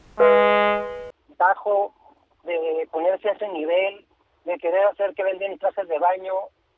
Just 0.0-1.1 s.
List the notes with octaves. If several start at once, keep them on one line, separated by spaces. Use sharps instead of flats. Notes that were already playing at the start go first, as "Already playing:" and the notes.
G#3 B4 E5